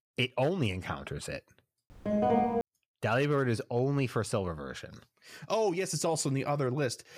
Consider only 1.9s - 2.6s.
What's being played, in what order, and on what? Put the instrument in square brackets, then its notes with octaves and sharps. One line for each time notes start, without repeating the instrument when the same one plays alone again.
[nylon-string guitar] G#3
B3
A#3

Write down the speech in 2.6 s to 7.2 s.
Delibird is only for silver version. Oh, yes, it's also in the other list.